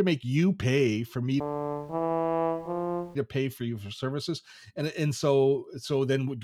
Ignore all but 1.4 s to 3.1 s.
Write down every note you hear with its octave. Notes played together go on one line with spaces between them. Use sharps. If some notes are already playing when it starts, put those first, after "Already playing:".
Already playing: D3
E3
F3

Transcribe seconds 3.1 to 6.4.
to pay for you for services, and and so so then